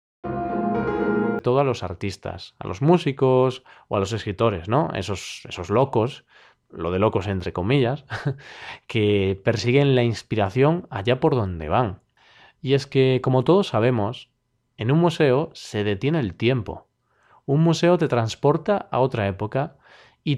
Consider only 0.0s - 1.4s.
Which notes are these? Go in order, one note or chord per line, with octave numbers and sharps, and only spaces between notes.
C2 F4
A#2 F3 G#3 F4
C2 A#4
G#4
A#2 F3 G#3 A#4
G#4
A#4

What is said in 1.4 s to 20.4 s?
todo a los artistas, a los músicos o a los escritores, ¿no? Esos, esos locos, lo de locos entre comillas, que persiguen la inspiración allá por donde van. Y es que, como todos sabemos, en un museo se detiene el tiempo. Un museo te transporta a otra época y